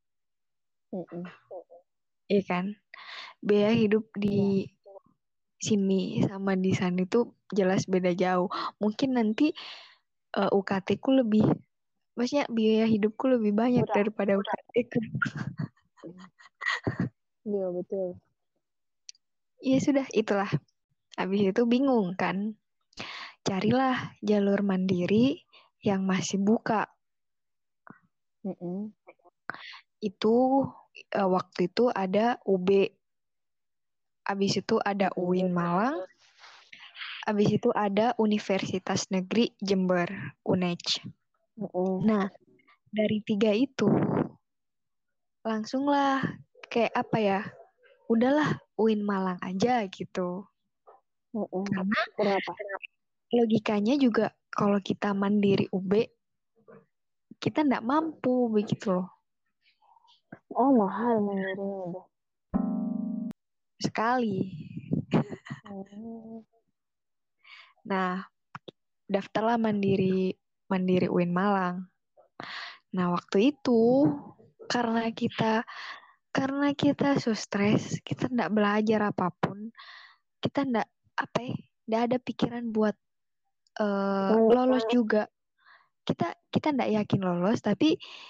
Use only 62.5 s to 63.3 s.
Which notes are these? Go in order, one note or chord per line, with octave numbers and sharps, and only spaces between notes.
F#3 G#3 A#3 C4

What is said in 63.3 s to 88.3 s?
sekali. Hmm. nah daftarlah mandiri mandiri UIN Malang. Nah waktu itu karena kita karena kita so stres kita nggak belajar apa pun kita nggak apa ya nggak ada pikiran buat Lanjut, lolos juga kita kita nggak yakin lolos tapi